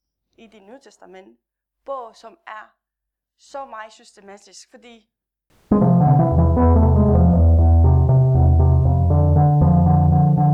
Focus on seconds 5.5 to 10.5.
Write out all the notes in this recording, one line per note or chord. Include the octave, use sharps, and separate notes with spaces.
G#3
C3 F3
D3
C3
E3
E2
E3
E2 B3
A3
C3
G#3
E2
F3
E2
E2
C3
C3
E2
C3
F2
D3
D3
F2 F3
D3
D3
D3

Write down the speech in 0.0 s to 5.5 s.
i det nye testament, bog, som er så meget systematisk, fordi